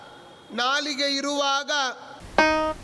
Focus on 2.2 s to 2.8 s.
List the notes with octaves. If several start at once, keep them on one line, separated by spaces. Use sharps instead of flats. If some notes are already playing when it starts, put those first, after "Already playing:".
D#4